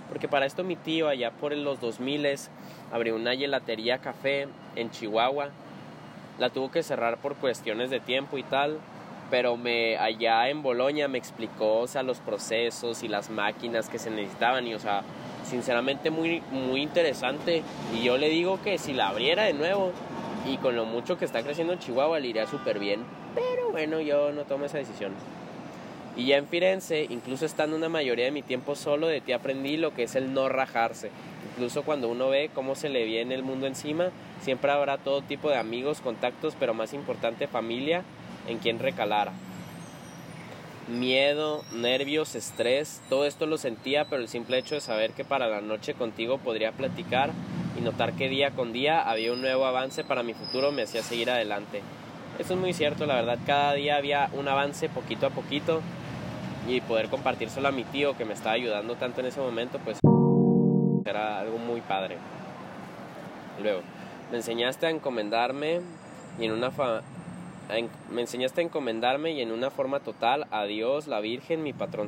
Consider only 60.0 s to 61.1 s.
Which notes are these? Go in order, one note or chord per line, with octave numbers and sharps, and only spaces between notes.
D3 F#3 G3 A#3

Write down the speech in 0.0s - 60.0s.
Porque para esto mi tío allá por los 2000 abrió una gelatería café en Chihuahua. La tuvo que cerrar por cuestiones de tiempo y tal, pero me allá en Bolonia me explicó, o sea, los procesos y las máquinas que se necesitaban y o sea, sinceramente muy muy interesante y yo le digo que si la abriera de nuevo y con lo mucho que está creciendo en Chihuahua le iría súper bien, pero bueno, yo no tomo esa decisión. Y ya en Firenze, incluso estando una mayoría de mi tiempo solo, de ti aprendí lo que es el no rajarse. Incluso cuando uno ve cómo se le viene el mundo encima, siempre habrá todo tipo de amigos, contactos, pero más importante familia en quien recalara. Miedo, nervios, estrés, todo esto lo sentía, pero el simple hecho de saber que para la noche contigo podría platicar y notar que día con día había un nuevo avance para mi futuro me hacía seguir adelante. Eso es muy cierto, la verdad, cada día había un avance poquito a poquito y poder compartírselo a mi tío que me estaba ayudando tanto en ese momento, pues